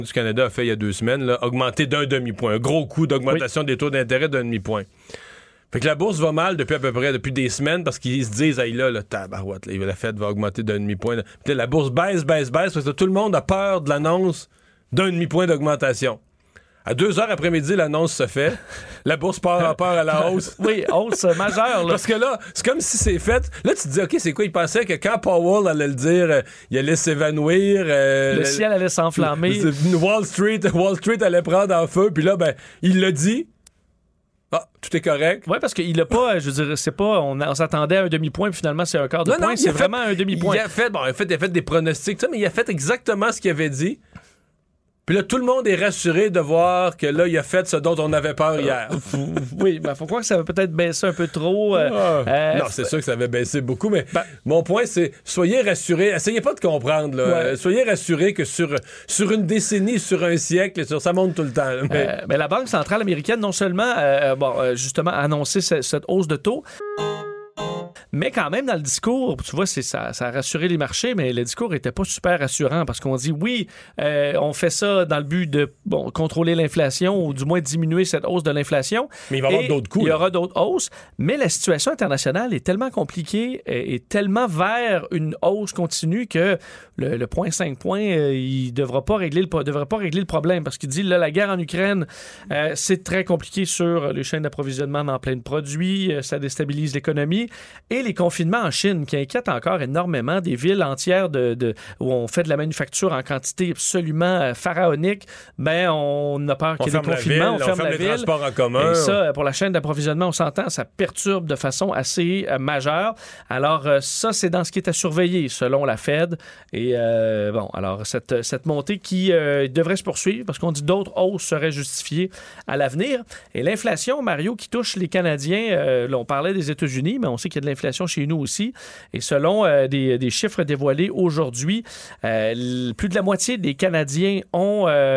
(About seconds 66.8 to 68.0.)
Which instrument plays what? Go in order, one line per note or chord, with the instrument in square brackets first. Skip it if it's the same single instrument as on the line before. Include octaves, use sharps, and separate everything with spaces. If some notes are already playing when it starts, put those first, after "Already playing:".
Already playing: [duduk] G#4
[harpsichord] D#3 G#3 D#4
[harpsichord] D#3 G#3 D#4 [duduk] F3